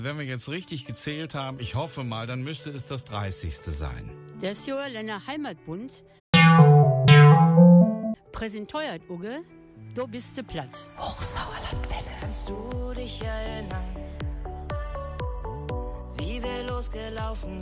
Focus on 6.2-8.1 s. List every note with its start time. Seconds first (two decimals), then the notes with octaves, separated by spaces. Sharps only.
6.34 E3
6.58 D3
6.83 C3
7.08 D3
7.32 E3
7.57 F3
7.81 A3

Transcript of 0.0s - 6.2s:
wenn wir jetzt richtig gezählt haben, ich hoffe mal, dann müsste es das 30. sein. Der Länder Heimatbund